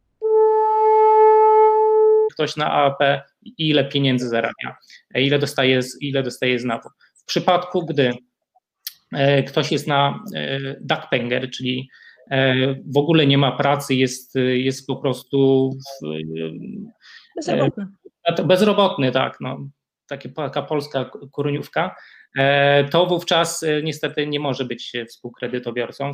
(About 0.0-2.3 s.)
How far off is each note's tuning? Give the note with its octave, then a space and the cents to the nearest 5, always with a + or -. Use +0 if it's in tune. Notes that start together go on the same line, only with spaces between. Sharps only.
A4 -25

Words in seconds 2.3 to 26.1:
ktoś na AAP i ile pieniędzy zarabia, e, ile dostaje, ile dostaje z NAW. W przypadku, gdy e, ktoś jest na Duckpenger, czyli w ogóle nie ma pracy, jest, jest po prostu bezrobotny. Bezrobotny, tak, no, taka polska kurniówka, E, to wówczas e, niestety nie może być współkredytobiorcą